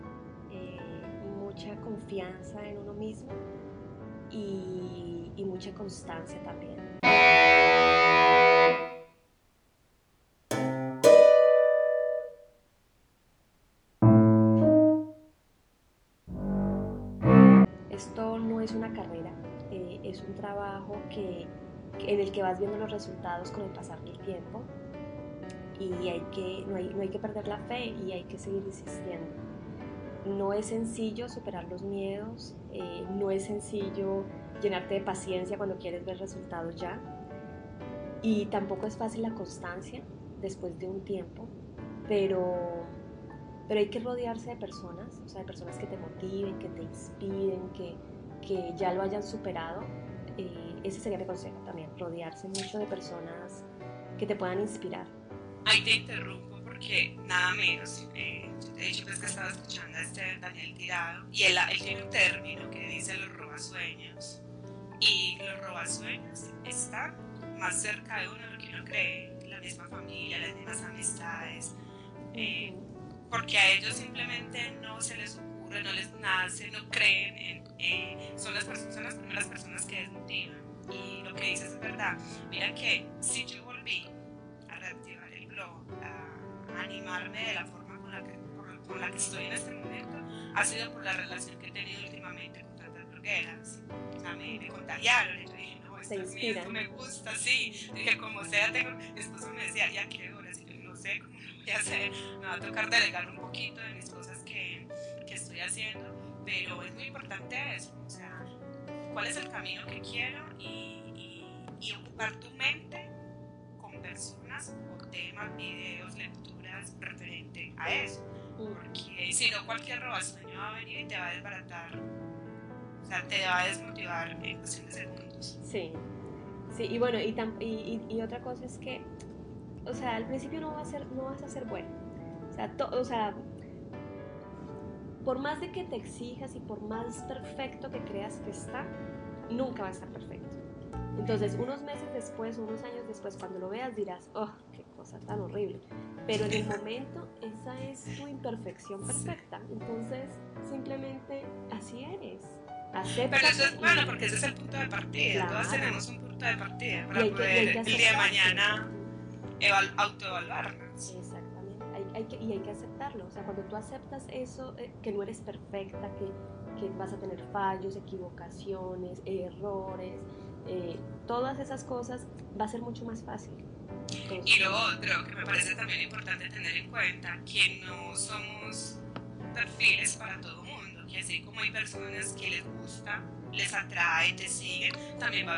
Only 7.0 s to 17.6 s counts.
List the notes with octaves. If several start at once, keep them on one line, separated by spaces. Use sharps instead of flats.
B3 E4
C3
B4 D5 D#5
A2
D#4
G1
C2